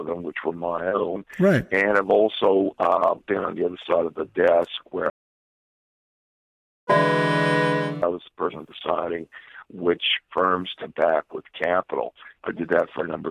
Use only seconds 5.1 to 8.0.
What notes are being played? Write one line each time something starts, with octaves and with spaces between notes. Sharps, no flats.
D3 E3 G#3 F#4 B4 D5 E5